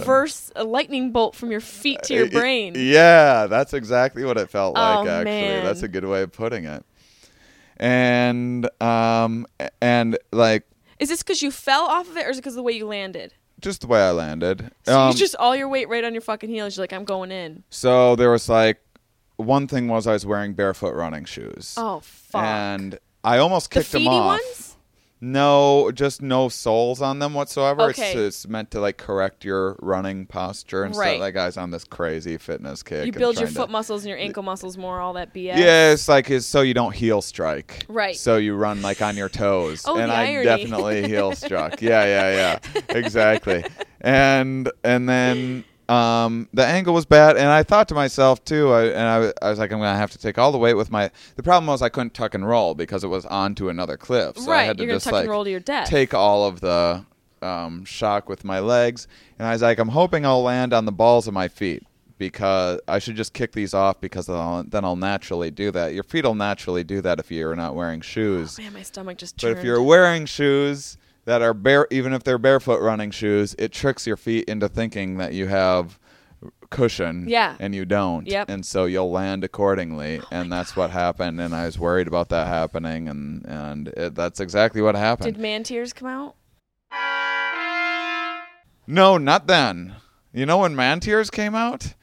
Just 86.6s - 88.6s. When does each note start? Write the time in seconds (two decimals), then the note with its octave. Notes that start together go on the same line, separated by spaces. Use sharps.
86.92 A#3 C#4 A#4 G5 B5
87.52 E4 F4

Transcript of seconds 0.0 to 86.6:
reverse a lightning bolt from your feet to your Y- brain. Yeah, that's exactly what it felt like. Oh, actually, man. that's a good way of putting it. And um and like Is this because you fell off of it, or is it because of the way you landed? just the way I landed. So Um, you just all your weight right on your fucking heels. You're like, I'm going in. so there was like one thing was I was wearing barefoot running shoes. Oh fuck. And I almost the kicked them feety off. ones. No, just no soles on them whatsoever. Okay. It's, it's meant to like correct your running posture and Right. stuff. That guy's on this crazy fitness kick. You build your foot to- muscles and your ankle muscles more. All that BS. Yeah, it's like it's so you don't heel strike. Right. So you run like on your toes. Oh, and the I irony. definitely heel struck. Yeah, yeah, yeah. Exactly. And and then um, the angle was bad, and I thought to myself too. I, and I, I was like, I'm gonna have to take all the weight with my. The problem was I couldn't tuck and roll because it was onto another cliff. So I Right, had to you're gonna just tuck and like roll to your death. take all of the um, shock with my legs, and I was like, I'm hoping I'll land on the balls of my feet because I should just kick these off because I'll, then I'll naturally do that. Your feet will naturally do that if you're not wearing shoes. Man, my stomach just but if you're wearing shoes that are bare, even if they're barefoot running shoes, it tricks your feet into thinking that you have cushion Yeah. and you don't Yep. and so you'll land accordingly oh and that's what happened and i was worried about that happening and and it, that's exactly what happened Did man tears come out?